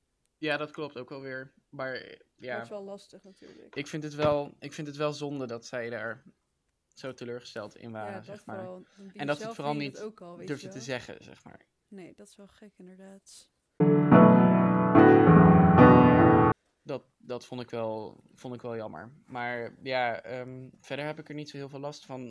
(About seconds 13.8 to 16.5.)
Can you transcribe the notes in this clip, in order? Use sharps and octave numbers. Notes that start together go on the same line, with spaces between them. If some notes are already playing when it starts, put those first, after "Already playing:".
Already playing: D3 E3 F#3
B2 F#3 A3 E4 B4
A2 D3 B3 F#4
E2
F#2
B2 D3 B3 F#4
A2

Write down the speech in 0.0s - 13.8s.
Dat klopt ook wel weer. Maar Dat ja, is wel lastig natuurlijk. ik vind, het wel, ik vind het wel zonde dat zij daar zo teleurgesteld in waren, ja, dat zeg maar. En dat het zelf vooral niet het ook al, weet Durf je je te zeggen, zeg maar. Nee, dat is wel gek inderdaad.